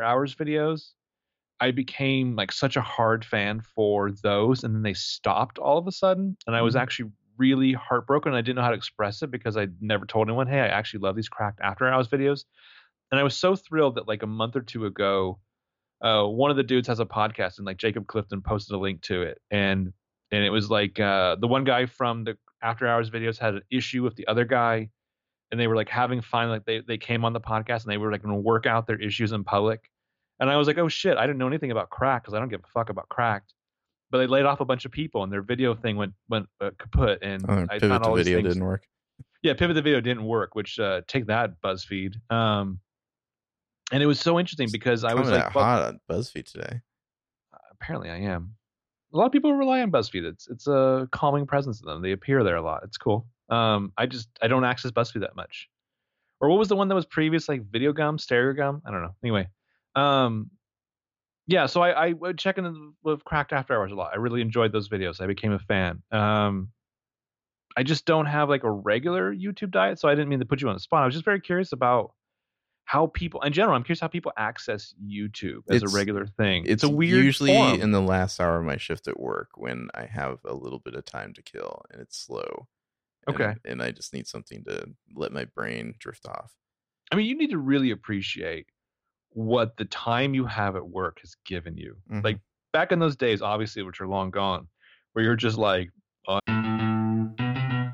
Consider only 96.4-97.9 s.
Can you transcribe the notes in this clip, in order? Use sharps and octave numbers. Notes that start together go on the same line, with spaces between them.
A2
A2
A2
B2
C3
B2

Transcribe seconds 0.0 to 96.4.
hours videos. I became like such a hard fan for those, and then they stopped all of a sudden, and I was Mhm. actually really heartbroken. I didn't know how to express it because I never told anyone, "Hey, I actually love these cracked after hours videos." and I was so thrilled that like a month or two ago, uh, one of the dudes has a podcast and like Jacob Clifton posted a link to it, and and it was like uh, the one guy from the After Hours videos had an issue with the other guy, and they were like having fun. Like they they came on the podcast and they were like going to work out their issues in public, and I was like, oh shit, I didn't know anything about crack because I don't give a fuck about cracked. But they laid off a bunch of people, and their video thing went went uh, kaput. And Oh, I pivot found all these video things- didn't work. yeah, pivot the video didn't work, which uh, take that BuzzFeed. Um, and it was so interesting because I was like, hot on BuzzFeed today. apparently I am. A lot of people rely on BuzzFeed. It's it's a calming presence to them. They appear there a lot. It's cool. Um, I just I don't access BuzzFeed that much. Or what was the one that was previous, like Video Gum, Stereo Gum? I don't know. Anyway, um, yeah. So I I would check in with Cracked After Hours a lot. I really enjoyed those videos. I became a fan. Um, I just don't have like a regular YouTube diet, so I didn't mean to put you on the spot. I was just very curious about how people in general. I'm curious how people access YouTube as It's- a regular thing. It's, a weird usually form. in the last hour of my shift at work when I have a little bit of time to kill and it's slow. And- Okay. And I just need something to let my brain drift off. I mean, you need to really appreciate what the time you have at work has given you. Mhm. Like back in those days, obviously, which are long gone, where you're just like, oh,